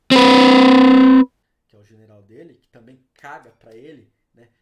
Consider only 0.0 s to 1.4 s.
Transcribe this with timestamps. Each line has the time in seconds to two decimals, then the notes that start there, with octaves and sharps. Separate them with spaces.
0.11 C4 B4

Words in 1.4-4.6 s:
que é o general dele, que também caga para ele, né?